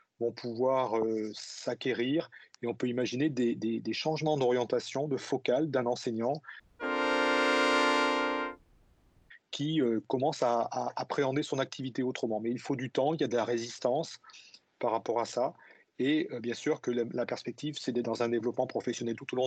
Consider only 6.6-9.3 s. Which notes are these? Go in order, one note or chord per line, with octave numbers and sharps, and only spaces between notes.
C4 D4 F4 A4 A#4 C5